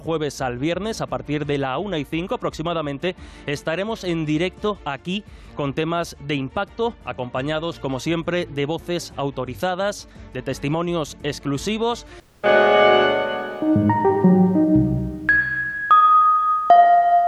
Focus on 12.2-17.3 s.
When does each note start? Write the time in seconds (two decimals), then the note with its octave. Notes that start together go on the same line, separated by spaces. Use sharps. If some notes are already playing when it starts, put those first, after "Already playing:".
12.44 D2 B2 G#3 D4 C#5 F#5
13.62 D#4
13.76 G#2
13.89 A#5
14.05 G4
14.24 F#3
14.55 D#4
14.75 C2
15.29 G#6
15.91 D#6
16.70 F5